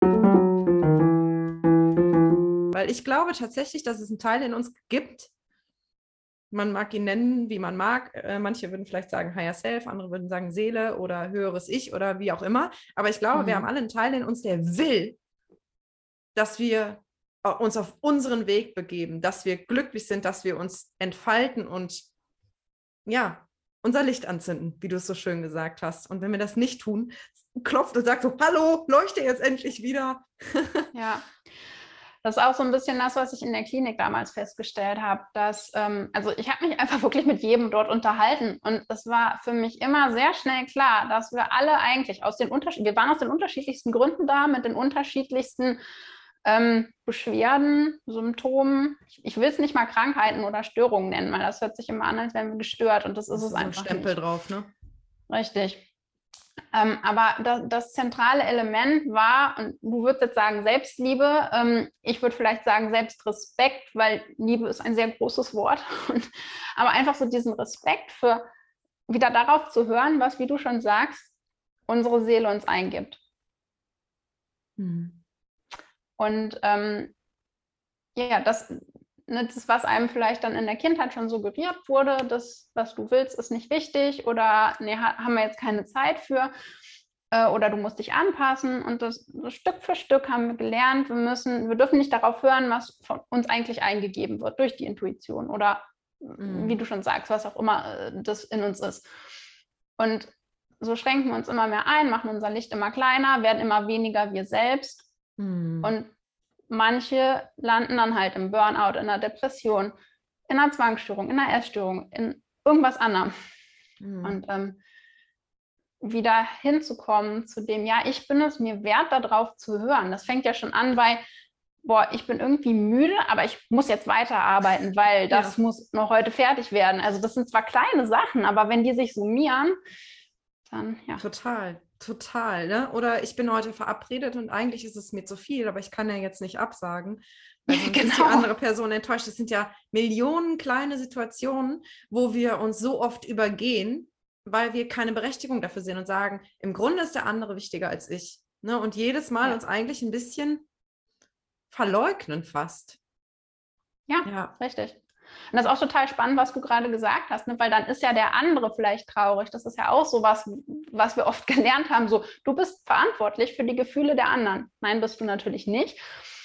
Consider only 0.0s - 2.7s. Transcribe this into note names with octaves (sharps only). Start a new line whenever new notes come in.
F#3
A3
G3
F#3
F3
D#3
E3
E3
F3
E3
F3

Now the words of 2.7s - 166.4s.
Weil ich glaube tatsächlich, dass es einen Teil in uns gibt. Man mag ihn nennen, wie man mag. Äh, manche würden vielleicht sagen Higher Self, andere würden sagen Seele oder höheres Ich oder wie auch immer. Aber ich glaube, mhm. wir haben alle einen Teil in uns, der will, dass wir uns auf unseren Weg begeben, dass wir glücklich sind, dass wir uns entfalten und ja, unser Licht anzünden, wie du es so schön gesagt hast. Und wenn wir das nicht tun, klopft und sagt so, hallo, leuchte jetzt endlich wieder. ja. Das ist auch so ein bisschen das, was ich in der Klinik damals festgestellt habe, dass, ähm, also ich habe mich einfach wirklich mit jedem dort unterhalten und es war für mich immer sehr schnell klar, dass wir alle eigentlich aus den Unterschied, wir waren aus den unterschiedlichsten Gründen da, mit den unterschiedlichsten ähm, Beschwerden, Symptomen, ich, ich will es nicht mal Krankheiten oder Störungen nennen, weil das hört sich immer an, als wären wir gestört und das, das ist es einfach. Ein Stempel nicht. drauf, ne? Richtig. Ähm, aber das, das, zentrale Element war, und du würdest jetzt sagen Selbstliebe, ähm, ich würde vielleicht sagen Selbstrespekt, weil Liebe ist ein sehr großes Wort. Und, aber einfach so diesen Respekt für wieder darauf zu hören, was, wie du schon sagst, unsere Seele uns eingibt. Mhm. Und ähm, ja, das, ne, das, was einem vielleicht dann in der Kindheit schon suggeriert wurde, das, was du willst, ist nicht wichtig oder nee, haben wir jetzt keine Zeit für äh, oder du musst dich anpassen. Und das, das, Stück für Stück haben wir gelernt, wir müssen, wir dürfen nicht darauf hören, was von uns eigentlich eingegeben wird durch die Intuition oder mhm. wie du schon sagst, was auch immer äh, das in uns ist. Und so schränken wir uns immer mehr ein, machen unser Licht immer kleiner, werden immer weniger wir selbst. Mhm. Und manche landen dann halt im Burnout, in einer Depression, in einer Zwangsstörung, in einer Essstörung, in irgendwas anderem. Mhm. Und ähm, wieder hinzukommen zu dem, ja, ich bin es mir wert, darauf zu hören. Das fängt ja schon an bei, boah, ich bin irgendwie müde, aber ich muss jetzt weiterarbeiten, weil das ja. muss noch heute fertig werden. Also das sind zwar kleine Sachen, aber wenn die sich summieren, dann ja. Total, total. Ne? Oder ich bin heute verabredet und eigentlich ist es mir zu viel, aber ich kann ja jetzt nicht absagen. Weil sonst genau. ist die andere Person enttäuscht. Das sind ja Millionen kleine Situationen, wo wir uns so oft übergehen, weil wir keine Berechtigung dafür sehen und sagen, im Grunde ist der andere wichtiger als ich. Ne? Und jedes Mal ja. uns eigentlich ein bisschen verleugnen fast. Ja, ja, richtig. Und das ist auch total spannend, was du gerade gesagt hast, ne? weil dann ist ja der andere vielleicht traurig. Das ist ja auch so was, was wir oft gelernt haben. So, du bist verantwortlich für die Gefühle der anderen. Nein, bist du natürlich nicht.